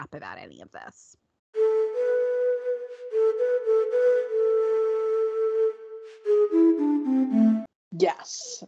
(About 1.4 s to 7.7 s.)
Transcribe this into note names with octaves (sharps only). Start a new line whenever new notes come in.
A4
B4
A4
B4
A4
B4
A4
G#4
E4
D4
C4
A3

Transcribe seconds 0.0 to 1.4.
up about any of this.